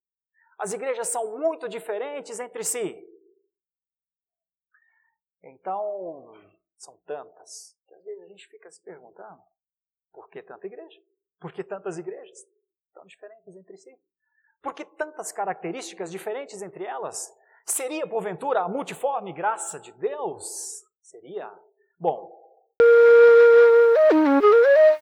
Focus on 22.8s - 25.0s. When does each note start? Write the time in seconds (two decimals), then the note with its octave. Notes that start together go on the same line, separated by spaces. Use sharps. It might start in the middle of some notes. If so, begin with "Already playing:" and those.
Already playing: A#4
23.96 D#5
24.11 D#4
24.26 C#4
24.42 G#4
24.52 A#4
24.64 C#5
24.76 D#5